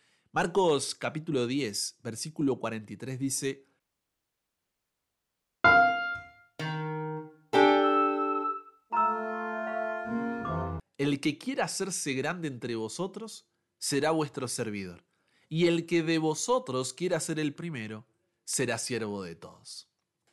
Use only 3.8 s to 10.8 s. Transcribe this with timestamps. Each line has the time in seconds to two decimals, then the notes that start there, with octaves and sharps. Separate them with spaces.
5.64 F5
6.59 D#3
7.53 D4 G4 A4 G#5
7.82 E6
8.92 A3 F4 A#5 E6
9.67 F5
10.06 C#3 A#3
10.45 F2 C3 E3 D6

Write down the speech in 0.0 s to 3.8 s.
Marcos capítulo 10, versículo 43 dice,